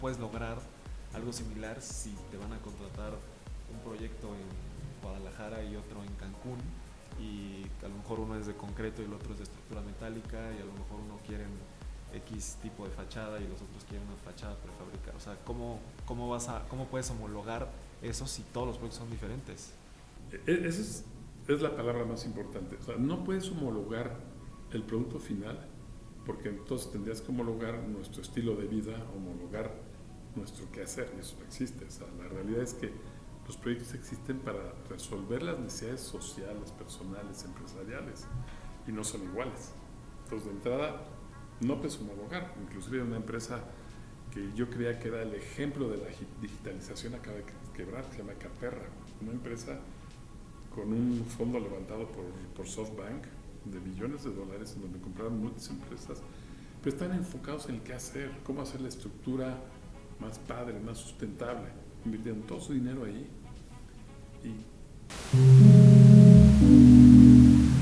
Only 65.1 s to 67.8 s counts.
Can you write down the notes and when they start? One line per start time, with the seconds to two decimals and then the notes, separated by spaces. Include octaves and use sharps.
65.33 C3
65.59 F3 G#3
65.84 C3
66.10 F3 G#3
66.36 C#2
66.61 B2 G#3 B3 D4
66.87 C#2
67.13 B2 G#3 B3 D4
67.38 D2
67.64 C3 E3